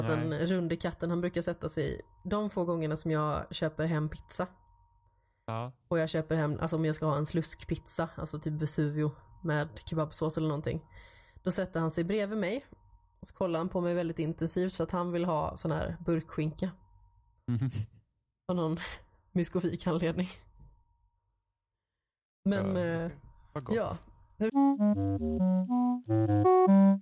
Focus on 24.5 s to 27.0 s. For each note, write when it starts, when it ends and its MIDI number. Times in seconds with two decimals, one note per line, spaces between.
24.55 24.71 61
24.78 24.93 56
24.95 25.16 43
25.19 25.36 39
25.39 25.61 54
25.69 25.95 59
26.08 26.23 45
26.27 26.44 44
26.44 26.67 66
26.68 26.92 55